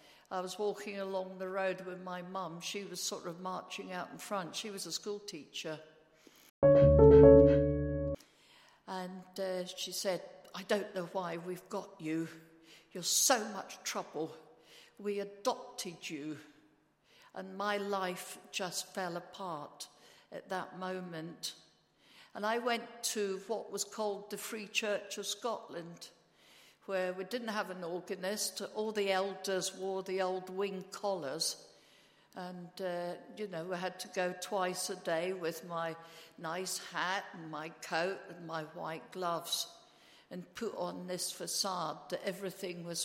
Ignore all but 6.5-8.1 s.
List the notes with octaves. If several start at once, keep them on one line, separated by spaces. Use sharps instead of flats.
D3 C#5
C#5
D2
C#3 A4
A4
C#3
C#5
D3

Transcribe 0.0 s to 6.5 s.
I was walking along the road with my mum. She was sort of marching out in front. She was a school teacher.